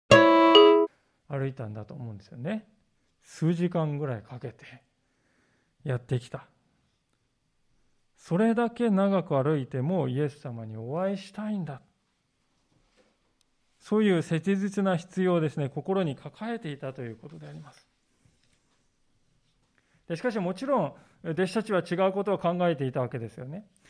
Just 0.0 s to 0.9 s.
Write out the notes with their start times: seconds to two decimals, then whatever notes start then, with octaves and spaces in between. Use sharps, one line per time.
0.11 E4 C#5
0.55 G#4